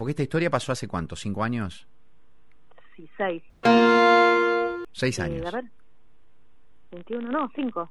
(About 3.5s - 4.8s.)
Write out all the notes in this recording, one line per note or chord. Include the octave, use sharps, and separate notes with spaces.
A#3 F4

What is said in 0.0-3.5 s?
Porque esta historia pasó hace cuánto, ¿cinco años? Sí, seis.